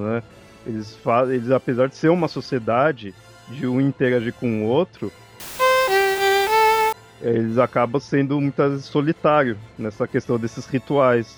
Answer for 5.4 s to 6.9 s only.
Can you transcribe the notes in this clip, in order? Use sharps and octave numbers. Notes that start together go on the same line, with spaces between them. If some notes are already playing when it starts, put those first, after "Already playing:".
C5
G4
G4
A4